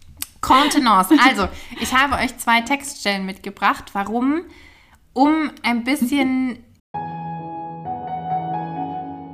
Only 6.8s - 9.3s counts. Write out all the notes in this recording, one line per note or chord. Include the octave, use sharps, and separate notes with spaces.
E2 G#5
E3
E2 F#5
F#5
E3 F#5
G#5
F#2 F#5